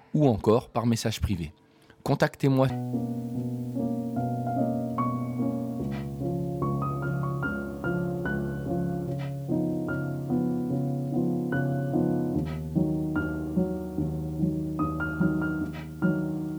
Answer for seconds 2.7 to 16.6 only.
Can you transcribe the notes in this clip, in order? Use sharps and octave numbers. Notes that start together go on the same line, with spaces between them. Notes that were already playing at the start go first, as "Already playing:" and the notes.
Already playing: B2 F#5
A#3 C#4
B2
A#3 C#4
B2 F5
F5
A#3 C#4 D#5
B2 C#6
A#3 C#4
C#2
C#3 F3
C#2 C#6
D#6
C#3 F3 F6
C#6
C#2 F6
C#3 F3 F6
C#2 F#6
C#3 F3
C#3
F3 B3 D#4
C#3 F6
F3 B3 D#4
C#3
F3 B3 D#4
C#3 F#6
F3 B3 D#4
D#2
D#3 F#3
D#2 F6
D#3 F#3
D#2
D#3 F#3
D#2 D#6
F6
D#3 F#3 F6
F6
D#2
D#3 F#3 F6